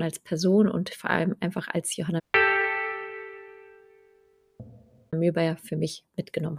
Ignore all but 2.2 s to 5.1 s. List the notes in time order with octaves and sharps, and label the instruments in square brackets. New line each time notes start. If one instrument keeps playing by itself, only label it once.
[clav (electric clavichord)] G4 A4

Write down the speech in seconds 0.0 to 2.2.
als Person und vor allem einfach als Johanna